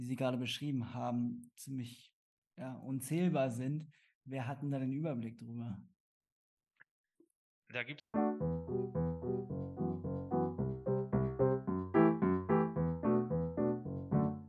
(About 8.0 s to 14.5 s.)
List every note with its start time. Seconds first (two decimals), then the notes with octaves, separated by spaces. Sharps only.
8.14 A3 D4 F#4
8.40 E2
8.67 B2 G3
8.95 E2
9.22 B2 G3
9.50 F#1
9.77 F#2 E3 B3 F#4
10.04 F#1
10.31 F#2 E3 B3 F#4
10.58 C2
10.86 C3 G3 C4
11.12 C2
11.39 C3 G3 C4
11.67 F#2
11.94 E3 A3 E4 G4
12.22 F#2
12.49 E3 A3 E4 G4
12.76 E2
13.03 B2 A3 D4
13.30 E2
13.57 B2 A3 D4
13.85 F#1
14.11 F#2 D3 A3 D4